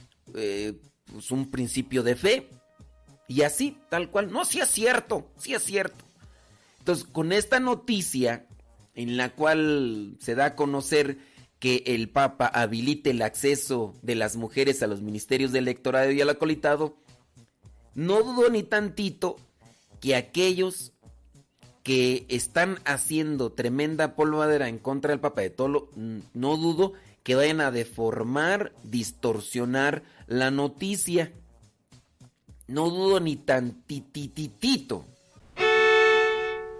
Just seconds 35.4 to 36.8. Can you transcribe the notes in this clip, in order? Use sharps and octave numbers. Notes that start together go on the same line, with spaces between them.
F#4 A4